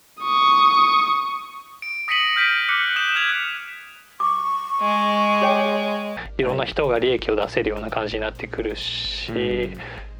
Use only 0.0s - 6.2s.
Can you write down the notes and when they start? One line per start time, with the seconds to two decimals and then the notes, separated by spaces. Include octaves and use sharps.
0.21 C#6 D#6
1.82 D7
2.08 D#6 A#6 B6 C#7 D#7 F#7
2.36 F6 G6 B6 D7 D#7
2.69 D6 F6 F#6 C#7
2.96 D#6 G6 E7
3.15 F6 F#6 G#6 F7
4.20 C#6 D6
4.81 G#3
5.41 G#4 C#5 G5